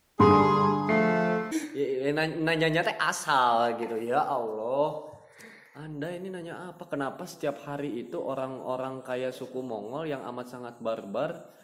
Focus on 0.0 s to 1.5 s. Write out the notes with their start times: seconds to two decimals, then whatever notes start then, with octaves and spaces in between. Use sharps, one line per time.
0.19 G2 D3 G#4 C6
0.89 F3 A3 C7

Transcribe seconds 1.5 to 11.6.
Ya, ya, nany- Nanyanya teh asal gitu. Ya Allah. Anda ini nanya apa? Kenapa setiap hari itu orang-orang kaya suku Mongol yang amat sangat barbar,